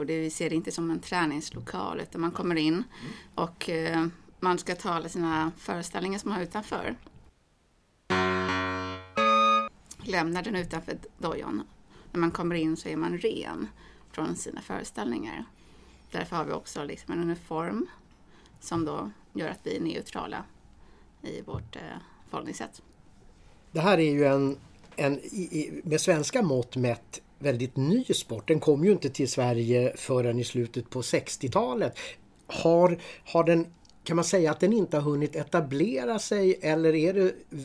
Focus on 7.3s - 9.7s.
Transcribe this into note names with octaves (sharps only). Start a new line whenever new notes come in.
F#2 F#3
F#2
A3 C#5 D#6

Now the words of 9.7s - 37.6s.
Lämnar den utanför dojon. När man kommer in så är man ren från sina föreställningar. Därför har vi också liksom en uniform som då gör att vi är neutrala i vårt eh, förhållningssätt. Det här är ju en, en med svenska mått mätt väldigt ny sport. Den kom ju inte till Sverige förrän i slutet på 60-talet. Har, har den, kan man säga att den inte har hunnit etablera sig eller är det